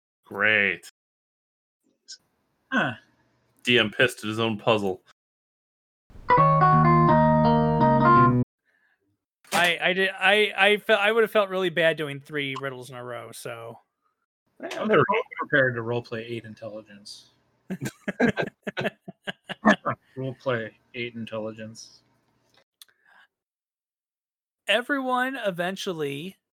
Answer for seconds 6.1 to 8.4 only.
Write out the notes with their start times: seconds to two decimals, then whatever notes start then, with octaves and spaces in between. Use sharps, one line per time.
6.30 B4
6.38 D#3 C#5
6.61 F#4
6.73 D#2
6.85 F4
7.09 D#2 D#4
7.45 A#3
7.81 C#2 D#4
8.00 D#4
8.05 F4
8.16 B2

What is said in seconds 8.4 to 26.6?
I I did I I felt I would have felt really bad doing three riddles in a row. So I'm never prepared to roleplay eight intelligence. roleplay eight intelligence. everyone eventually